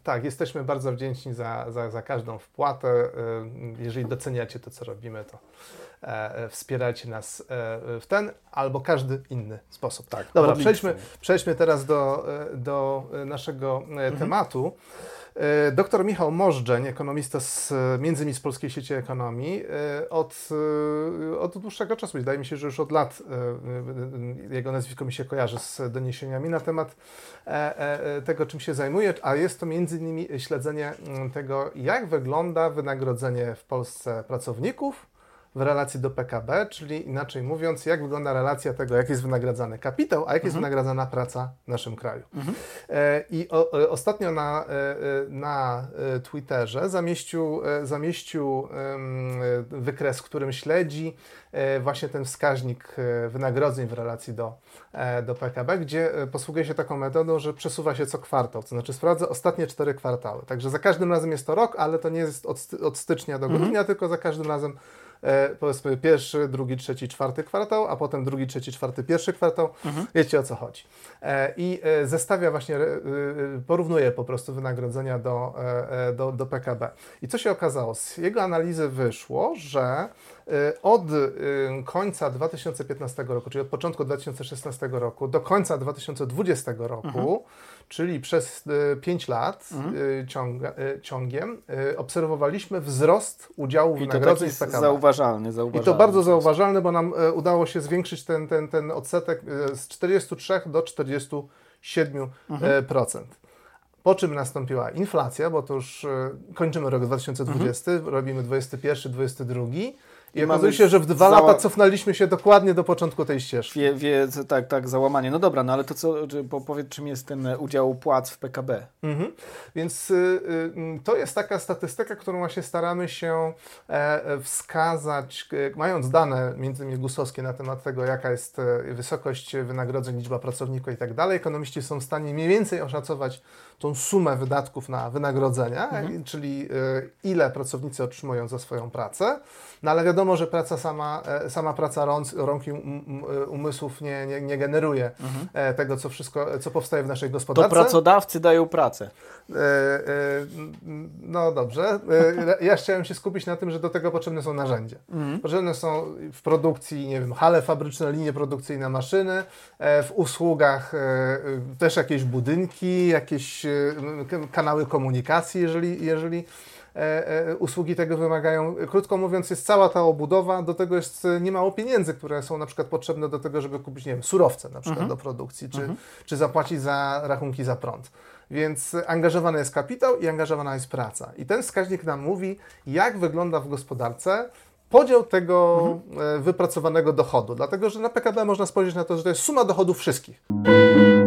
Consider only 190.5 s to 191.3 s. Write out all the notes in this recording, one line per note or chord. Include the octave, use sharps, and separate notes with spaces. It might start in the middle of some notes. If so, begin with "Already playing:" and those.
Already playing: G#2
A2 B4
G#2